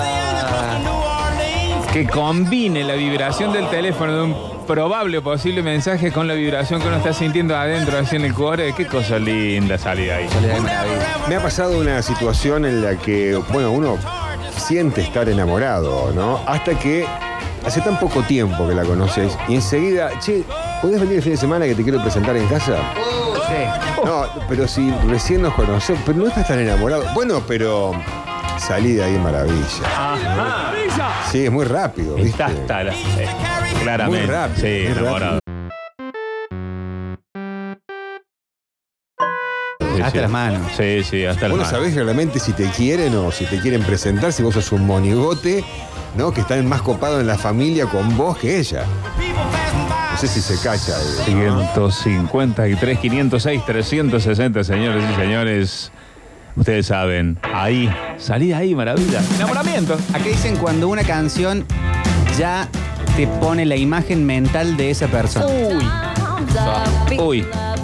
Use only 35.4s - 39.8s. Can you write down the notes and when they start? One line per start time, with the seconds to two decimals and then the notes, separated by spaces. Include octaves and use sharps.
35.47 F2
35.70 E5
35.99 C4
36.14 A4
36.51 F#2
37.35 G3
37.89 G4
39.20 B4 D5 C6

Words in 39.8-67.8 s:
rápido. sí, Hasta sí. las manos. Sí, sí, hasta las Vos no manos. sabés realmente si te quieren o si te quieren presentar, si vos sos un monigote, ¿no? Que están más copados en la familia con vos que ella. No sé si se cacha. eh, ¿no? 153, 506, 360, señores y señores. Ustedes saben, ahí, salí de ahí, maravilla. Enamoramiento. Acá dicen cuando una canción ya te pone la imagen mental de esa persona. Uy,